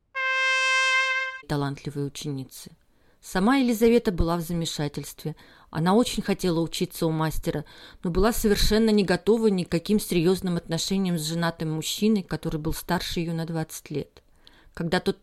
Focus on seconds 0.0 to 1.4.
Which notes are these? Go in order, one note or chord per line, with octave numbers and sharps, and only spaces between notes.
C5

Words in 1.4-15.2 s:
талантливой ученицы. Сама Елизавета была в замешательстве. Она очень хотела учиться у мастера, но была совершенно не готова ни к каким серьезным отношениям с женатым мужчиной, который был старше ее на 20 лет. Когда тот